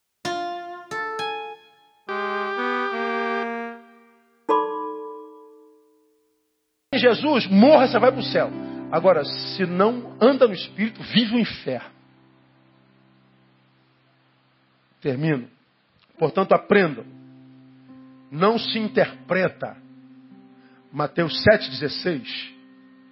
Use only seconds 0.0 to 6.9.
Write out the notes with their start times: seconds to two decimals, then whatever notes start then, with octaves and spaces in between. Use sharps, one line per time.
0.25 F4
0.91 A4
1.19 G#5
2.09 G#3 G4
2.57 B3
2.92 A#3
4.49 D#4 A4 D5 B5 C6 D6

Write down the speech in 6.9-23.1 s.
em Jesus, morra, você vai para o céu. Agora, se não anda no Espírito, vive o inferno. Termino. Portanto, aprendam. Não se interpreta Mateus 7,16.